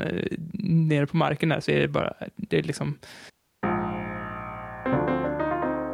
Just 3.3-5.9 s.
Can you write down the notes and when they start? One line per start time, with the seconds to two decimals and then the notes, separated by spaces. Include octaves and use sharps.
3.63 A#1 G#2 F3
4.86 C4
4.92 D2 D3 F3 D4
5.08 C4
5.24 D4
5.40 D#4
5.51 F4
5.62 C4 D#4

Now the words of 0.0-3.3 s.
eh, nere på marken där så är det bara, det är liksom,